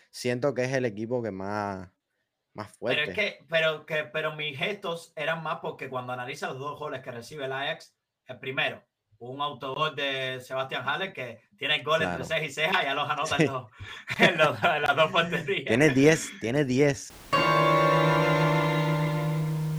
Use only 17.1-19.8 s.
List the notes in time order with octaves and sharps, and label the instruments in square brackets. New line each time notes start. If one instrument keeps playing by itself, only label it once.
[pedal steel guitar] D#3 C5 [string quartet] E3 D4 F4 [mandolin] C#5